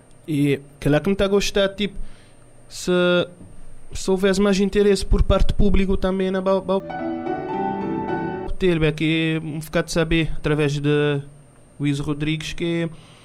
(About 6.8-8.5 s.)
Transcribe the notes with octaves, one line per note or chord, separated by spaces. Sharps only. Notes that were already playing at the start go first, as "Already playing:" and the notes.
Already playing: E2 D5
F#5
B3 E4 E5
D3 F#4 F#5
A5
G3 G4 G5
E2 A4 A5
E2 F#4 F#5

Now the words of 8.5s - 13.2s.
é que ficar de saber através de Luís Rodrigues que